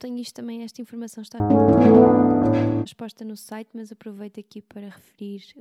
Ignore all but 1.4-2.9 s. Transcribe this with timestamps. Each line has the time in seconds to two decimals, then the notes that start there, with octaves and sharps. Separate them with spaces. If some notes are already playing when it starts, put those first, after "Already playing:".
Already playing: G#2 G#4
1.50 A3 C#4
1.68 E3 C#4
1.78 B3
1.85 A3
1.94 B3
2.05 D4
2.41 A2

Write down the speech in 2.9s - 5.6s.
exposta no site, mas aproveito aqui para referir.